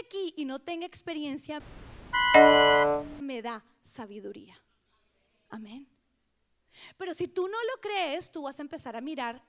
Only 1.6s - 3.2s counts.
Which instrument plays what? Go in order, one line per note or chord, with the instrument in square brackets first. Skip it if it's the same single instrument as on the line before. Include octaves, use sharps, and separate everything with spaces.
[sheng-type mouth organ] B5 C6 F#6
[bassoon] D3 [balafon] D4 D#5 F#5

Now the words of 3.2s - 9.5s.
me da sabiduría. Amén. Pero si tú no lo crees, tú vas a empezar a mirar